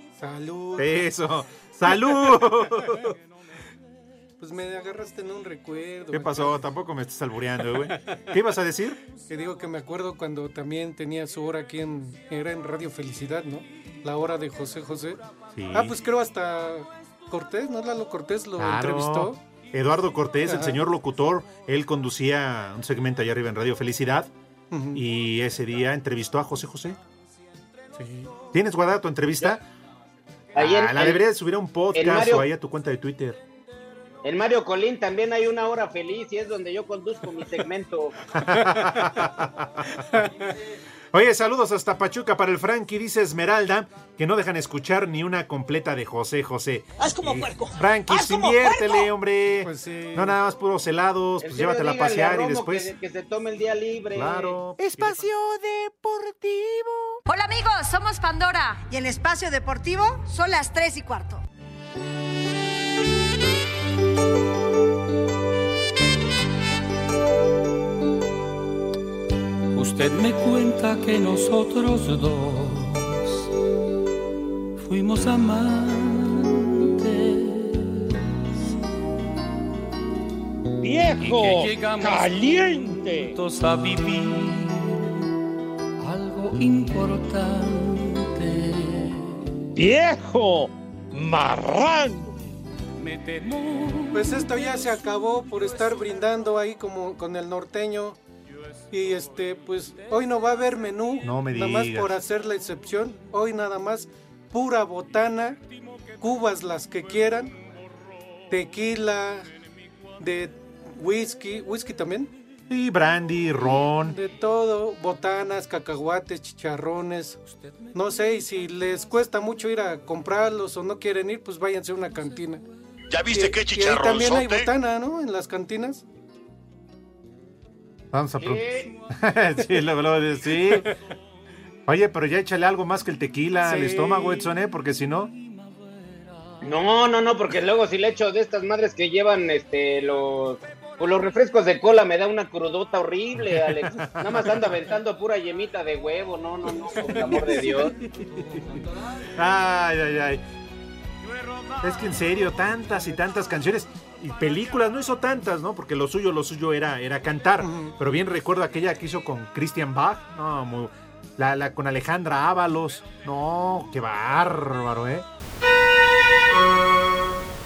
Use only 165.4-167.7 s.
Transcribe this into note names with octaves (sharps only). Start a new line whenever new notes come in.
B4 A#5
F#3 C#6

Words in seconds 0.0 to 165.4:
Salud. Eso, salud. Pues me agarraste en un recuerdo. ¿Qué pasó? Tampoco me estás albureando, güey. ¿Qué ibas a decir? Que digo que me acuerdo cuando también tenía su hora aquí en era en Radio Felicidad, ¿no? La hora de José José. Sí. Ah, pues creo hasta Cortés, ¿no? Lalo Cortés lo Claro. entrevistó. Eduardo Cortés, el señor locutor, él conducía un segmento allá arriba en Radio Felicidad y ese día entrevistó a José José. Sí. ¿Tienes guardada tu entrevista? Ahí en- Ah, la en- deberías de subir a un podcast Mario- o ahí a tu cuenta de Twitter. En Mario Colín también hay una hora feliz y es donde yo conduzco mi segmento. Oye, saludos hasta Pachuca para el Frankie, dice Esmeralda, que no dejan escuchar ni una completa de José José. Haz como Eh, puerco. Frankie, ¡Haz como inviértele, puerco! hombre. Pues sí. No nada más puros helados, pues llévatela a pasear y Romo después. Que, que se tome el día libre. Claro. Espacio Deportivo. Hola amigos, somos Pandora. Y en Espacio Deportivo son las 3 y cuarto. Usted me cuenta que nosotros dos fuimos amantes. ¡Viejo! Y que llegamos ¡Caliente! juntos a vivir algo importante. ¡Viejo! ¡Marrano! Me temo. Pues esto ya se acabó por estar brindando ahí como con el norteño. Y este, pues hoy no va a haber menú. No me Nada más por hacer la excepción. Hoy nada más pura botana, cubas las que quieran, tequila, de whisky, whisky también, Y brandy, ron. de todo, botanas, cacahuates, chicharrones. No sé, y si les cuesta mucho ir a comprarlos o no quieren ir, pues váyanse a una cantina. ¿Ya viste Y- qué y ahí también hay botana, ¿no? En las cantinas. Vamos a pro- Sí. sí, luego, luego, sí. Oye, pero ya échale algo más que el tequila al Sí. estómago, Edson, ¿eh? Porque si no. No, no, no, porque luego si le echo de estas madres que llevan este los pues los refrescos de cola me da una crudota horrible, Alex. Nada más ando aventando pura yemita de huevo, no, no, no, por el amor de Dios. Ay, ay, ay. Es que en serio, tantas y tantas canciones y películas, no hizo tantas, ¿no? Porque lo suyo, lo suyo era, era cantar. Pero bien recuerdo aquella que hizo con Christian Bach, no, muy- la, la con Alejandra Ábalos. No, qué bárbaro, ¿eh?